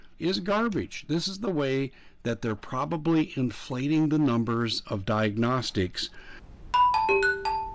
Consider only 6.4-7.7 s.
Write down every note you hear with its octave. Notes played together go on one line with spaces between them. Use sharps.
B5
A5
G4
F#6
A5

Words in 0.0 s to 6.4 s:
is garbage. This is the way that they're probably inflating the numbers of diagnostics.